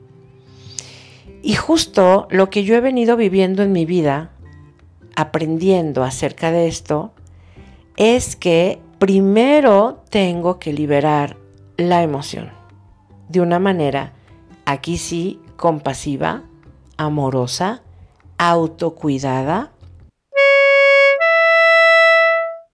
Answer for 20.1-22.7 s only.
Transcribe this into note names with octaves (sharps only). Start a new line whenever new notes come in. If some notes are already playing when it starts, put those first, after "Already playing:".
C#5
E5